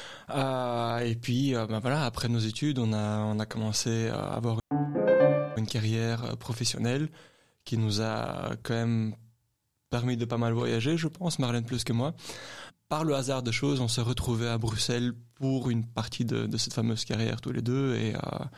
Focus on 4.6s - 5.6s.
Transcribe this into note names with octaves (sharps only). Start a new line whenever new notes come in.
D3
F3 G#3
C5
D3 D5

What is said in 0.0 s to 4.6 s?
Euh, et puis, ben voilà, après nos études, on a on a commencé à avoir